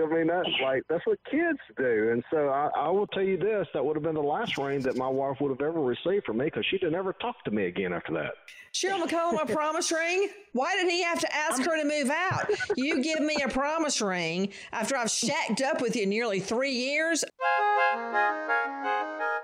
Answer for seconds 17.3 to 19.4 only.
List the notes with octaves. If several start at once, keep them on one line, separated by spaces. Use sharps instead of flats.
C5 F5 G#5
G#4
C5 F5 G#5
A#3
F4 G#4 D#5 G#5
D#4
A#4 C#5 F5 G#5
C#4
G#4 C5 F#5
D#4
A#4 D#5 G#5